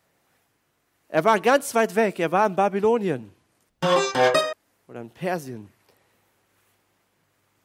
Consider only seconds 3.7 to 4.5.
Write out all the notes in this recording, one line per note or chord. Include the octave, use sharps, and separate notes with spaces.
F3
G4
B2
D#5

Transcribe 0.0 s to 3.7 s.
Er war ganz weit weg, er war in Babylonien